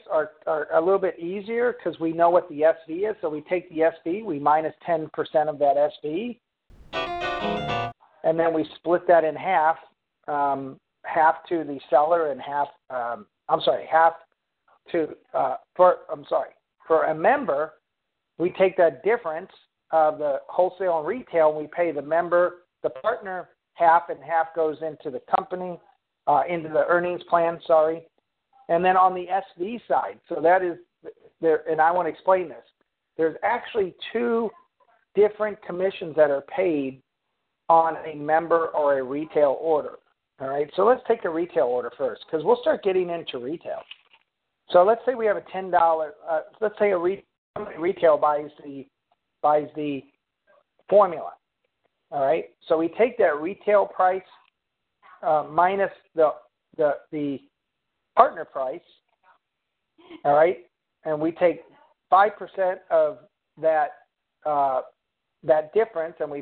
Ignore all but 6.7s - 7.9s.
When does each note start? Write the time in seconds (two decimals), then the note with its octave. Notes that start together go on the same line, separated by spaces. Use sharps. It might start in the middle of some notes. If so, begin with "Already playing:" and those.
6.93 C#4 E4 F#4 G4 B4 E5
7.07 F4
7.21 D4 F4 F#4 C5 D#5
7.40 E3 F3 G#3 D#4
7.57 D2 F5
7.68 A#2 B3 G4 C#5 A5